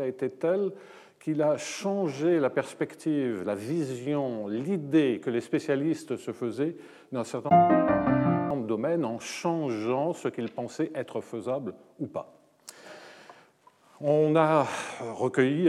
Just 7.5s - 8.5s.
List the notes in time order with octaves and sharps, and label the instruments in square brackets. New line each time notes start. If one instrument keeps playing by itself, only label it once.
[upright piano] F3 F4 F5
C4 D#4 D#5
C2 D4 D5
C3 D4 D5
F3